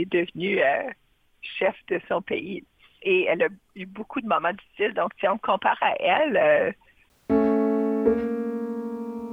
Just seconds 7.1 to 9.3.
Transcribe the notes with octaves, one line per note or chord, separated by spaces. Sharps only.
A3 C#4
A#3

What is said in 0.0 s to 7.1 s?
est devenue... Euh, chef de son pays. Et elle a eu beaucoup de moments difficiles. Donc, si on compare à elle, euh,